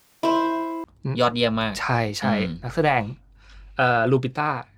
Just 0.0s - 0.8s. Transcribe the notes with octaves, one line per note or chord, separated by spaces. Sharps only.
E4 C5